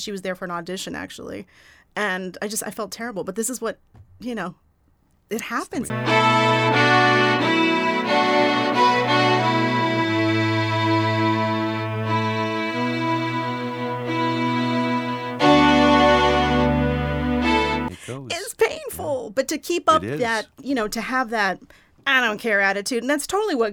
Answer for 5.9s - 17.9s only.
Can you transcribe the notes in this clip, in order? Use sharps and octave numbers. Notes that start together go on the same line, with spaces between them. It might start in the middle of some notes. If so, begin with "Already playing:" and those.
Already playing: B2 A3
E4 A4
D4 F#4
B2 F#3 A3 E4
D4 F#4
F#4 B4
D4 F#4
E4
A2 A3
E4
B2 B3
E4
D2 D3 B3 D4 F#4
E4 A4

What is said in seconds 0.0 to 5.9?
she was there for an audition, actually. And I just, I felt terrible. But this is what, you know, it happens.